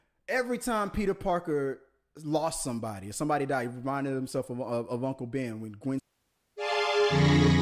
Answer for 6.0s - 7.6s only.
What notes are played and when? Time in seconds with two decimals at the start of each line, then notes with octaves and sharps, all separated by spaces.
6.56 G#4 D5 F5 G#5 A5 C6
7.09 F2 D3 G#4 B5 C#6 A#6